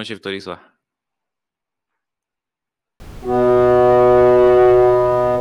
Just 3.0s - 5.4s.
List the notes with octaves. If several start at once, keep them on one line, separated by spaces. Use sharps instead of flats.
B2 B3 F#4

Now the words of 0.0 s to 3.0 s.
ماشي في طريق صح؟